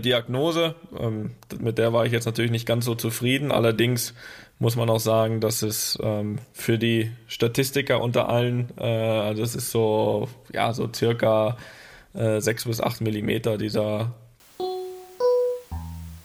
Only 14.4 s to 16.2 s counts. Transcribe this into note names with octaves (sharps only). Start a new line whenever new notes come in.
F#4
B4
E2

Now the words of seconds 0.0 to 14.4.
Diagnose. Ähm, mit der war ich jetzt natürlich nicht ganz so zufrieden. Allerdings muss man auch sagen, dass es ähm, für die Statistiker unter allen, äh, das ist so, ja, so circa äh, 6 bis 8 Millimeter dieser,